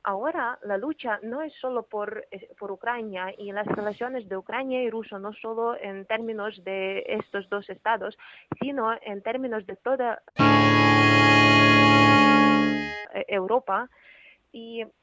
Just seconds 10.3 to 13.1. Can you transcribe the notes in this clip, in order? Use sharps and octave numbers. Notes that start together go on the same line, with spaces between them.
D2 A2 C#4 G#4 D#5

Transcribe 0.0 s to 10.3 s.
ahora la lucha no es solo por, eh, por Ucrania y las relaciones de Ucrania y Rusia, no solo en términos de estos dos estados, sino en términos de toda